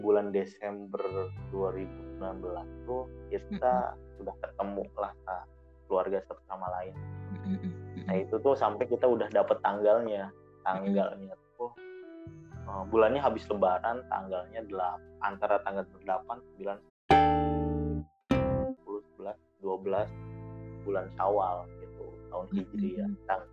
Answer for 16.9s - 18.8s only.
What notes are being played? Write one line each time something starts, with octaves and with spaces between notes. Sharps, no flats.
D#2 D4 G#4 A4 G5
E1 C2 C4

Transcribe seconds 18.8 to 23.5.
10, 11, 12 bulan Syawal gitu tahun Hijriah, tanggal